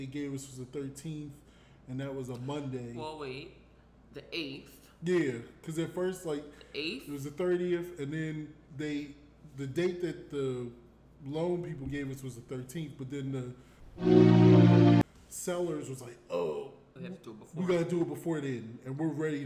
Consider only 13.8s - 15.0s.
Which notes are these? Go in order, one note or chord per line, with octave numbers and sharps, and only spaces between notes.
A#2 F3 D#4 F#4
A#2 F3 D4 F4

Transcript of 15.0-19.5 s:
sellers was like, oh. we have to do it before We gotta do it before then, and we're ready